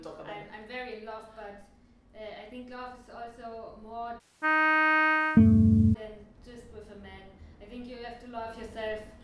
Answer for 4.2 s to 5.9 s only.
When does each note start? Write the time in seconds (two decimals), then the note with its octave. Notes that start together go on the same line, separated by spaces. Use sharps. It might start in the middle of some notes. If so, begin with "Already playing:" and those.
4.44 D#4
5.37 E1 G2 A3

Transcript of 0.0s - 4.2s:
talk about I'm, it. I'm very in love, but uh, I think love is also more